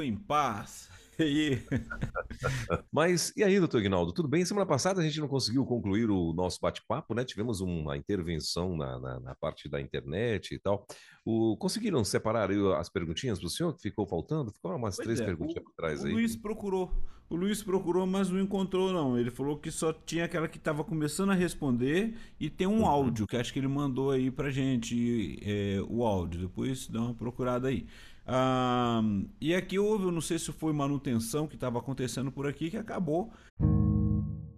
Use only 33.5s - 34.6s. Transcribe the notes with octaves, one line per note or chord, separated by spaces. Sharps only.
A#1 D#2 G#2 D#3